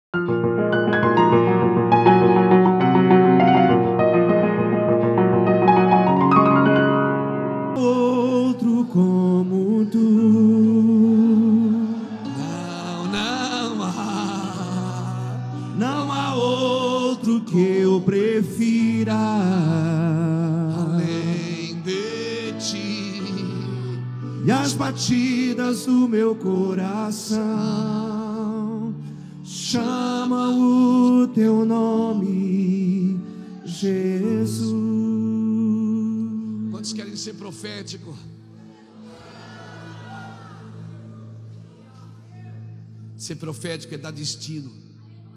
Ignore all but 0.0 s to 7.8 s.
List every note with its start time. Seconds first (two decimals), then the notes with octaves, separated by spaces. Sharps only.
0.14 F3 F6
0.28 A#2
0.43 A#2
0.58 G#3
0.72 A#2 F#6
0.87 G#3
0.93 G#6
1.02 A#2 C6
1.17 F3 A#5
1.32 A#2
1.47 F#3
1.62 A#2
1.77 A#2
1.91 A#2 G#5
2.06 F#3 G#5
2.22 A#2
2.36 F#3
2.51 F#3
2.66 F#3
2.80 C3 F#5
2.95 F#3
3.10 F#3
3.25 C3
3.40 C3 F5
3.48 F#5
3.55 F#3 F5
3.69 A#2
3.84 A#2
3.99 A#2 D#5
4.13 F3 D#5
4.29 G#3 D#5
4.43 G#3
4.58 A#2
4.73 G#3
4.88 A#2
5.03 A#2
5.17 F#3
5.33 A#2
5.47 F#3 D#5
5.62 F#3
5.68 G#5
5.76 F#3 F#5
5.91 F#3 G#5
6.06 C#3 A#5
6.16 A#5
6.21 C#3 C6
6.31 D#6
6.36 G#3 C#6
6.46 D#6
6.50 C#3
6.56 F6
6.66 G#3 F#6
6.76 F#6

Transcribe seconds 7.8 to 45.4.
outro como tu. Não, não há. Não há outro que eu prefira. Além de ti. E as batidas do meu coração chamam o teu nome Jesus. Quantos querem ser profético? Ser profético é dar destino.